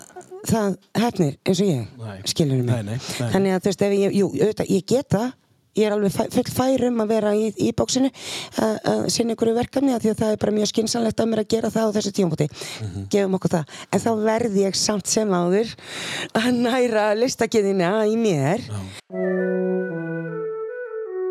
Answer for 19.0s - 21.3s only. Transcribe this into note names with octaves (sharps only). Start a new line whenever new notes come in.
F#3 E5
D5
B4
E3
A4
B4
A4
F#4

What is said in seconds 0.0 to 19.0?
það hefnir eins og ég skilur mig Nei, nei, nei. þannig að þú veist ég, jú, auðvitað, ég get það ég er alveg full fær um að vera í, í bóksinu að að sinna einhverju verkefni af því að það er bara mjög skynsanlegt af mér að gera það á þessu tímabúti Mhm. gefum okkur það, en þá verð ég samt sem áður að næra listakiðina í mér